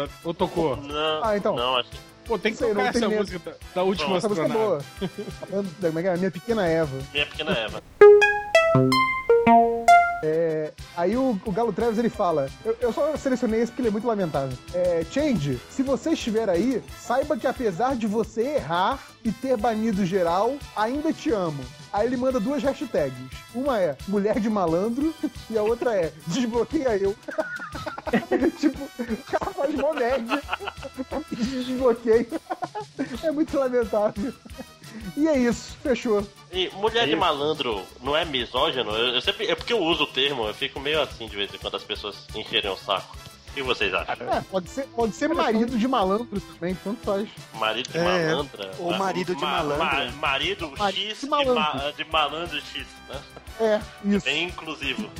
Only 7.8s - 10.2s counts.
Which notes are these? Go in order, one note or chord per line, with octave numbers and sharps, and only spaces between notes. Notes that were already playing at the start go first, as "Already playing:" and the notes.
G#4
G#5
E5
C3
C6
A#4
A#3
F5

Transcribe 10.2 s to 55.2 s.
É, aí o, o Galo Travis ele fala: eu, eu só selecionei esse porque ele é muito lamentável. É, Change, se você estiver aí, saiba que apesar de você errar e ter banido geral, ainda te amo. Aí ele manda duas hashtags. Uma é mulher de malandro e a outra é desbloqueia eu. tipo, o cara faz mó nerd pedir desbloqueio. é muito lamentável. E é isso, fechou. E mulher de malandro não é misógino? Eu, eu sempre, é porque eu uso o termo, eu fico meio assim de vez em quando as pessoas encherem o saco. O que vocês acham? É, pode ser, pode ser marido de malandro também, tanto faz. Marido de É, malandra? ou marido de malandra. marido Marido X de de, malandro. ma- de malandro X, né? É, isso. Bem inclusivo.